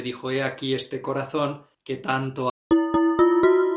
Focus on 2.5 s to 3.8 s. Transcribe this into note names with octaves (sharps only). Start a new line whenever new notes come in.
E4
E4
F4
F#4